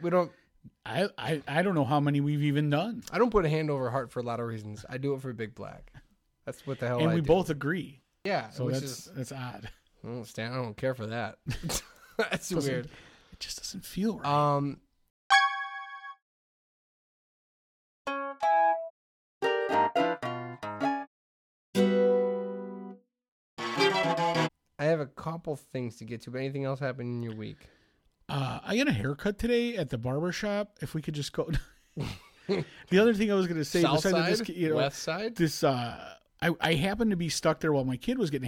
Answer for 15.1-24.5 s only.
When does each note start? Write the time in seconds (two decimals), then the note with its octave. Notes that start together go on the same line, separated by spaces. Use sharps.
15.30 G5 C#6 G#6
18.07 C#4
18.43 E4 G#5
19.42 G4 A#4 D5
19.69 G#2 A#3 D4 D#4 G4
19.95 F3 D4 E4 B4 F5
20.22 B2 F4
20.63 G#2
20.80 C#4 D5 E5 G#5
21.75 G3 B3 E4 F#4 B4 E5
23.58 A2
23.75 C#3 F3 G4
23.90 F#3 E5
24.03 F2 E3
24.17 E3
24.34 A#2 D#3